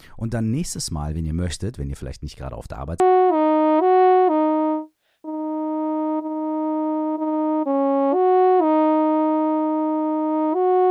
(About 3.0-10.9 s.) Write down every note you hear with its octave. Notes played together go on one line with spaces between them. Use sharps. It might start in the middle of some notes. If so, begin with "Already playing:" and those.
Already playing: F#4
D#4
F#4
D#4
D#4
D#4
D#4
C#4
F#4
D#4
F#4